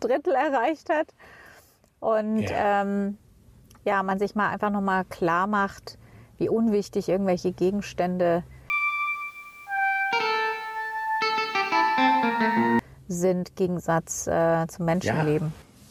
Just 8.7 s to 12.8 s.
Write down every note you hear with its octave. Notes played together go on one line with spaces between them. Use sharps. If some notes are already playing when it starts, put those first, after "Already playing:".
Already playing: D6
G5
A#4
A4 A5
A4
A4
G4
E4 A5
C4
A#3 A#5
A3
A#2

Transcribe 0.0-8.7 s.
Drittel erreicht hat. Und ja, ähm, ja man sich mal einfach nochmal klar macht, wie unwichtig irgendwelche Gegenstände